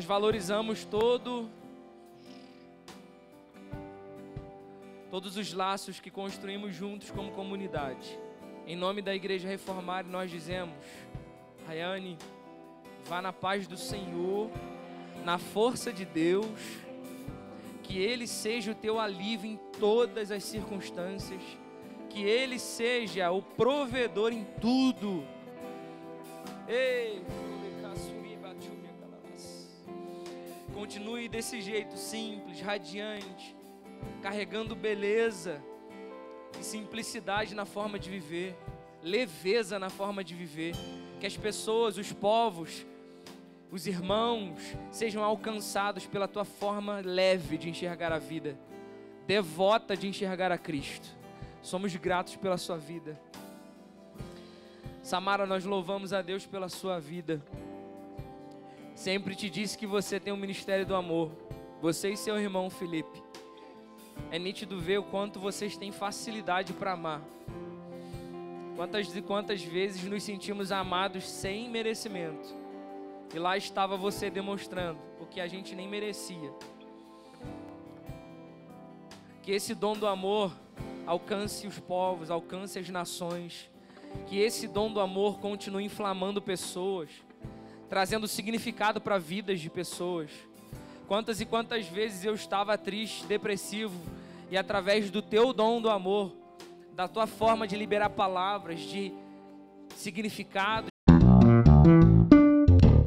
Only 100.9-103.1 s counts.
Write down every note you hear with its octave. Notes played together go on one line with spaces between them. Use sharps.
E2
B1
A#2
D2
E3
A1
D4
F2
D1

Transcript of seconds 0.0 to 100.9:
valorizamos todo todos os laços que construímos juntos como comunidade. Em nome da Igreja Reformada, nós dizemos: Rayane, vá na paz do Senhor, na força de Deus, que Ele seja o teu alívio em todas as circunstâncias, que Ele seja o provedor em tudo Ei, continue desse jeito simples, radiante, carregando beleza e simplicidade na forma de viver, leveza na forma de viver, que as pessoas, os povos, os irmãos sejam alcançados pela tua forma leve de enxergar a vida, devota de enxergar a Cristo. Somos gratos pela sua vida. Samara, nós louvamos a Deus pela sua vida. Sempre te disse que você tem um ministério do amor. Você e seu irmão Felipe. É nítido ver o quanto vocês têm facilidade para amar. Quantas e quantas vezes nos sentimos amados sem merecimento. E lá estava você demonstrando o que a gente nem merecia. Que esse dom do amor alcance os povos, alcance as nações. Que esse dom do amor continue inflamando pessoas, trazendo significado para vidas de pessoas. Quantas e quantas vezes eu estava triste, depressivo, e através do teu dom do amor, da tua forma de liberar palavras, de significado,